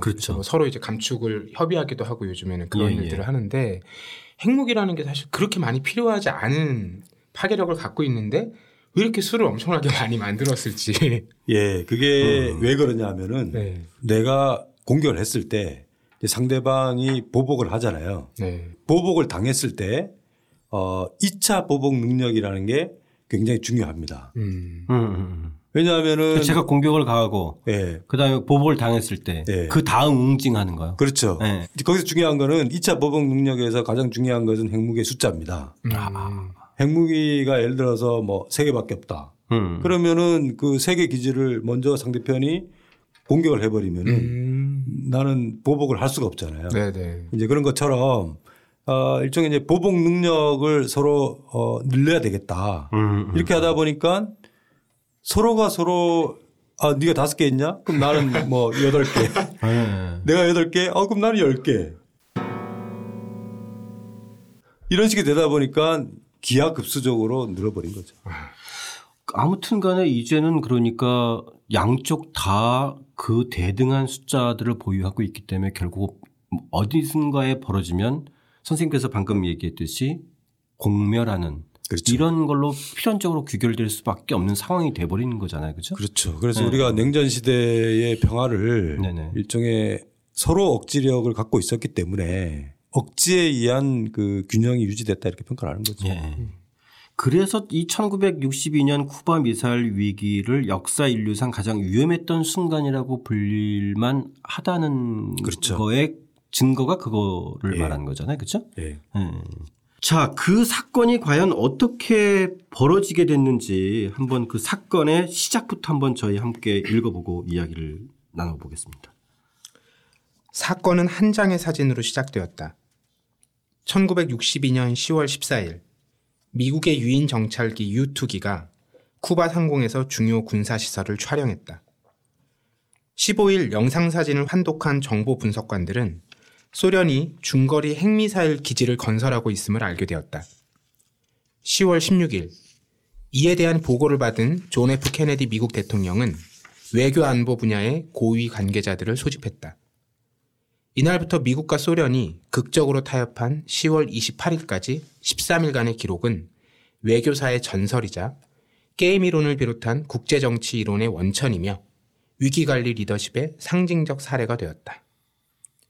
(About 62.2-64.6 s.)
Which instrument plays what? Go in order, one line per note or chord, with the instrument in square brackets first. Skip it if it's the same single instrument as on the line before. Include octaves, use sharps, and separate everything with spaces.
[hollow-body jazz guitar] A2 C3 F#3 G3 A#3 B3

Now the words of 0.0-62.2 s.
그렇죠. 뭐 서로 이제 감축을 협의하기도 하고 요즘에는 그런 예, 예. 일들을 예. 하는데 핵무기라는 게 사실 그렇게 많이 필요하지 않은 파괴력을 갖고 있는데 왜 이렇게 술을 엄청나게 많이 만들었을지. 예, 그게 음. 왜 그러냐 하면은 네. 내가 공격을 했을 때 상대방이 보복을 하잖아요. 네. 보복을 당했을 때 어, 2차 보복 능력이라는 게 굉장히 중요합니다. 음. 음, 음, 음. 왜냐하면은 제가 공격을 가하고 예. 그다음에 보복을 당했을 때그 예. 그 다음 응징하는 거요. 그렇죠. 예. 거기서 중요한 거는 2차 보복 능력에서 가장 중요한 것은 핵무기의 숫자입니다. 음. 핵무기가 예를 들어서 뭐 세 개밖에 없다. 음. 그러면은 그 세 개 기지를 먼저 상대편이 공격을 해버리면은 음. 나는 보복을 할 수가 없잖아요. 네네. 이제 그런 것처럼 어 일종의 이제 보복 능력을 서로 어 늘려야 되겠다. 음, 이렇게 하다 보니까 서로가 서로 아 네가 다섯 개 있냐? 그럼 나는 뭐 여덟 개. 네. 내가 여덟 개. 어 그럼 나는 열 개.